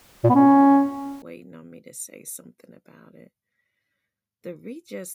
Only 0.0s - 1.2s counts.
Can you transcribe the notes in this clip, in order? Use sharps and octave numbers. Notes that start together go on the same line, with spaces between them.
A#2
B3
C#4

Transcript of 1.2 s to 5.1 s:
waiting on me to say something about it. The redress